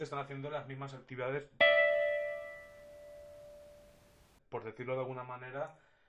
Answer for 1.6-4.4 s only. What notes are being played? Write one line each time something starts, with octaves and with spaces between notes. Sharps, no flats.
D5 E5